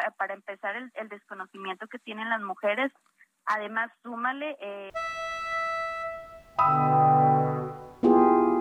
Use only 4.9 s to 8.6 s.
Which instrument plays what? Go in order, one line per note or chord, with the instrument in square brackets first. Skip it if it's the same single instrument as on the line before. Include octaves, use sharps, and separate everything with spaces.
[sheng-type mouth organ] E5
[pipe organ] B2 [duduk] D3 [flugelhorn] G5 [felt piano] B5 D#6 E6
[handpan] B3 E4 F4 G4 G#4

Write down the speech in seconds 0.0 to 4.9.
para empezar, el, desconocimiento que tienen las mujeres, además, súmale